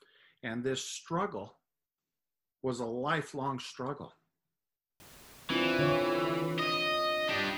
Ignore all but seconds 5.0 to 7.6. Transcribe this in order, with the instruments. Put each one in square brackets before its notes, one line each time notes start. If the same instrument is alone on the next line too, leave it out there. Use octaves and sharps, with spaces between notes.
[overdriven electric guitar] E3 [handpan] C4 D4 F4
[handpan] D3 F4 C#5
[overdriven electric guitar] D#5
D4 G4